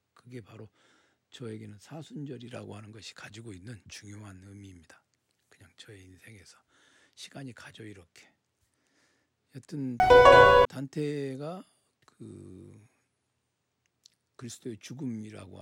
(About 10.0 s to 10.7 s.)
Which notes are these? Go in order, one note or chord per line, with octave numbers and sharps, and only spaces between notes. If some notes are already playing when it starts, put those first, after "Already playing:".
Already playing: F#5
B4
C#5
B4